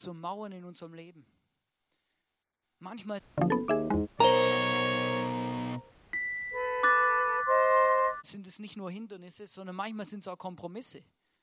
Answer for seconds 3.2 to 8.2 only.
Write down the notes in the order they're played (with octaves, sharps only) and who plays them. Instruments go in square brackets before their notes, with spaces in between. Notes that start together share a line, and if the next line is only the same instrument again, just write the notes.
[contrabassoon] F#1 [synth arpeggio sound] D3 F3
[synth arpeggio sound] B3 A4
[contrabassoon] D#2 [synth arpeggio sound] G#4 E5 D6
[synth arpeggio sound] E2 G#3 [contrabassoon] G#2
[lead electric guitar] B2 D#4 [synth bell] A#4 C5 [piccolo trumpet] C#5 [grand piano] A#5
[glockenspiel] B6
[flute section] A4 B4
[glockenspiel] D6 F#6 A6
[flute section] C5 D#5 C6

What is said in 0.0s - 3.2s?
so Mauern in unserem Leben. Manchmal